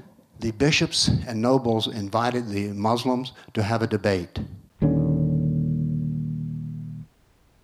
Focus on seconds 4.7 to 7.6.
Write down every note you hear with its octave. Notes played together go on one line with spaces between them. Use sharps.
D#1 D#2 D3 C#4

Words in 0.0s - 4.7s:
the bishops and nobles invited the Muslims to have a debate.